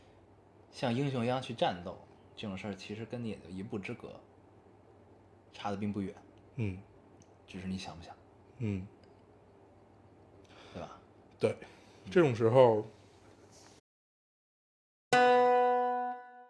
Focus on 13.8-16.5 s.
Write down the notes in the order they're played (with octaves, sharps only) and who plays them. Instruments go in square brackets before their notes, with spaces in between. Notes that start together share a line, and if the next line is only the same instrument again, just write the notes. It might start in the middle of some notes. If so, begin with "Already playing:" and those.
[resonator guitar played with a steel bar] B3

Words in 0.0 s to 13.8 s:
像英雄一样去战斗这种事儿，其实跟你也就一步之隔，差的并不远，嗯。只是你想不想，嗯，对吧？对，这种时候，